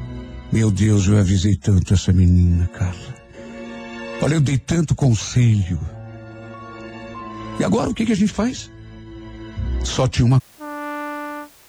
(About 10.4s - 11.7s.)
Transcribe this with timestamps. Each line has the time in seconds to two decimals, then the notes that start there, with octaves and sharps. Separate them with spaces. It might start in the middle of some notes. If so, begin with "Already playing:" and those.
10.61 D4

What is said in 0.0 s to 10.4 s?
Meu Deus, eu avisei tanto essa menina, Carla. Olha, eu dei tanto conselho. E agora o que, que a gente faz? Só tinha uma